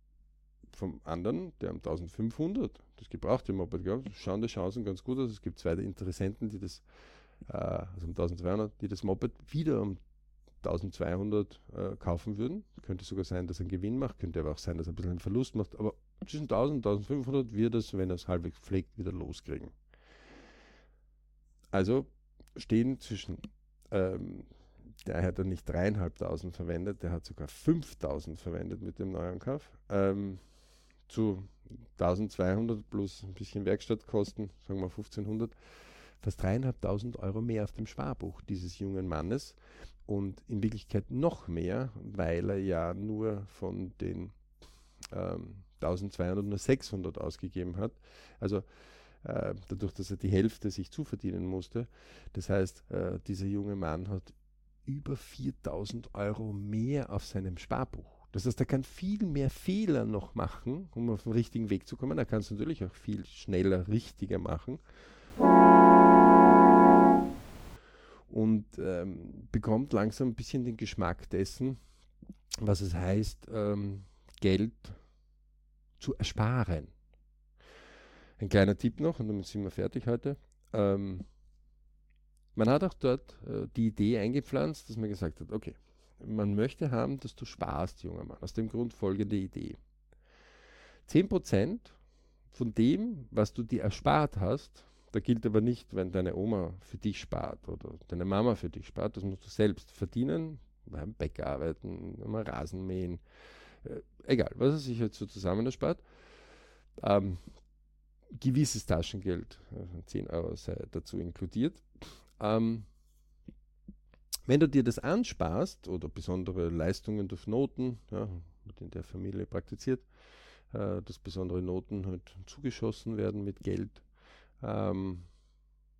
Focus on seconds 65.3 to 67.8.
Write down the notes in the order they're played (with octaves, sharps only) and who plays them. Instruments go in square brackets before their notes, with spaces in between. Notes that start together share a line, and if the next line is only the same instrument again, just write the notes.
[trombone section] F#3 A3 B3 C#4 F4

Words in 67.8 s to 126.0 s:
und ähm, bekommt langsam ein bisschen den Geschmack dessen, was es heißt, ähm, Geld zu ersparen. Ein kleiner Tipp noch, und damit sind wir fertig heute. Ähm, man hat auch dort äh, die Idee eingepflanzt, dass man gesagt hat, okay, man möchte haben, dass du sparst, junger Mann. Aus dem Grund folgende Idee. 10% von dem, was du dir erspart hast, Da gilt aber nicht, wenn deine Oma für dich spart oder deine Mama für dich spart. Das musst du selbst verdienen, beim Bäcker arbeiten, mal Rasen mähen, äh, egal, was er sich jetzt so zusammen erspart. Ähm, gewisses Taschengeld, also 10 Euro sei dazu inkludiert. Ähm, wenn du dir das ansparst oder besondere Leistungen durch Noten, ja, wird in der Familie praktiziert, äh, dass besondere Noten halt zugeschossen werden mit Geld, ähm,